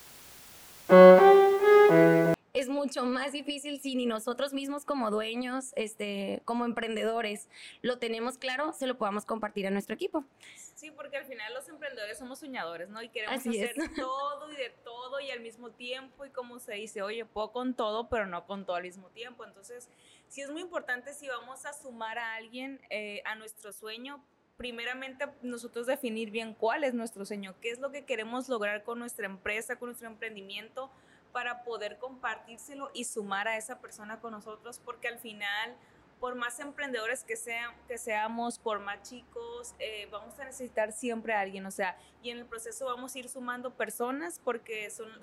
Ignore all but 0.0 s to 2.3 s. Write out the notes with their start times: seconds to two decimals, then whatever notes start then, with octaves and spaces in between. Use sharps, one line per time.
0.90 F#3
1.21 G4
1.62 G#4
1.93 E3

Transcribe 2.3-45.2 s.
es mucho más difícil si ni nosotros mismos como dueños, este, como emprendedores, lo tenemos claro, se lo podamos compartir a nuestro equipo. Sí, porque al final los emprendedores somos soñadores, ¿no? Y queremos hacer todo y de todo y al mismo tiempo y como se dice, oye, puedo con todo, pero no con todo al mismo tiempo. Entonces, sí es muy importante si vamos a sumar a alguien eh, a nuestro sueño, primeramente nosotros definir bien cuál es nuestro sueño, qué es lo que queremos lograr con nuestra empresa, con nuestro emprendimiento, para poder compartírselo y sumar a esa persona con nosotros, porque al final, por más emprendedores que, sean, que seamos, por más chicos, eh, vamos a necesitar siempre a alguien, o sea, y en el proceso vamos a ir sumando personas porque son,